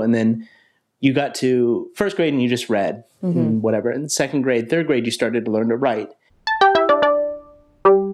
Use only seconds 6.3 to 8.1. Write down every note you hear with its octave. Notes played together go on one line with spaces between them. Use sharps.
A5
G4 G5
E4 E5
D4 D5
D4 D5
G3 G4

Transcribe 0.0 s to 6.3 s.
And then you got to first grade and you just read and whatever. And second grade, third grade, you started to learn to write.